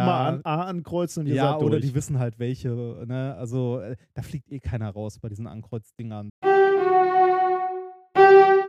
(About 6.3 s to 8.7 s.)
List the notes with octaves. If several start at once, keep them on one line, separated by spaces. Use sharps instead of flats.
G4
F#4
G4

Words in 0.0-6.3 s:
immer an A ankreuzen und ihr Ja, oder durch. die wissen halt welche. Ne? Also, äh, da fliegt eh keiner raus bei diesen Ankreuzdingern.